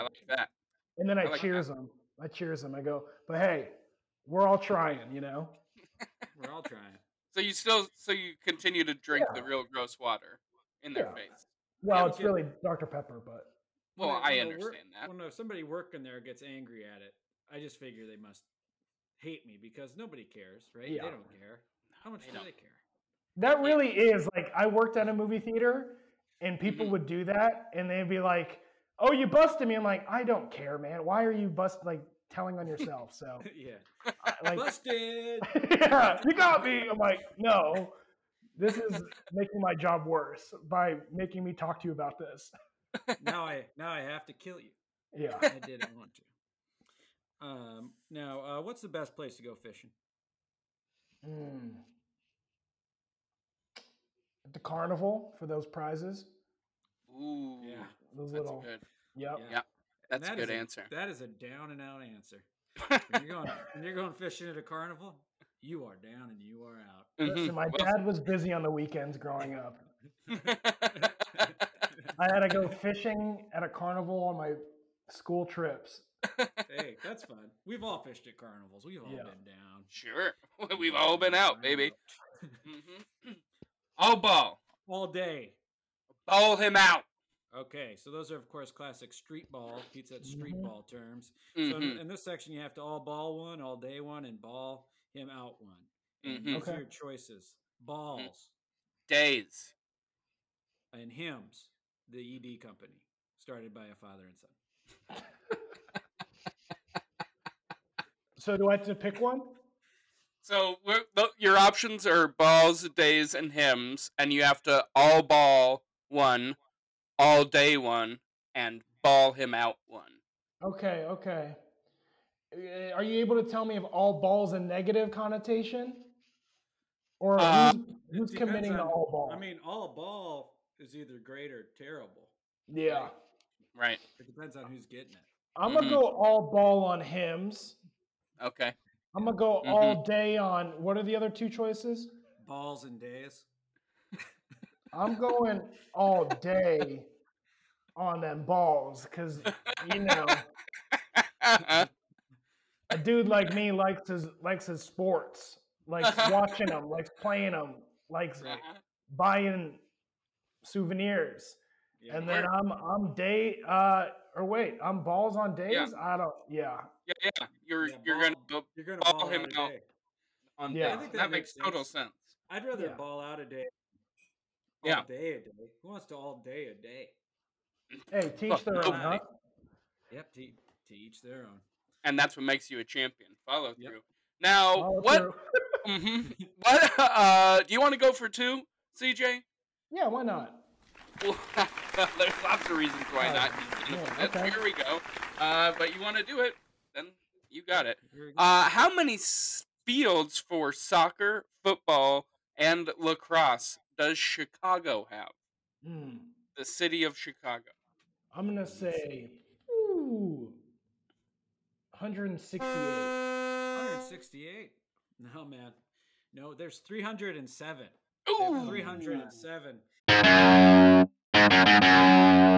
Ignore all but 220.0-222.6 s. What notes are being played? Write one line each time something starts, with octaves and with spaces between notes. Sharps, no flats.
G#2
F#2
G#2
F#2
G#2
F#2